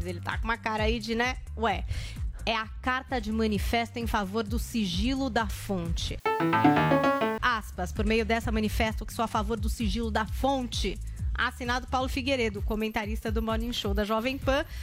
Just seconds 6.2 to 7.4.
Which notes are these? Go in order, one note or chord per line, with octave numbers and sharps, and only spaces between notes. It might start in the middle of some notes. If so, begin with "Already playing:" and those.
A4
E3
A2
D3
D#2
C#4
C#4
A3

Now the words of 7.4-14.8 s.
Aspas, por meio dessa manifesto que sou a favor do sigilo da fonte. Assinado Paulo Figueiredo, comentarista do Morning Show da Jovem Pan.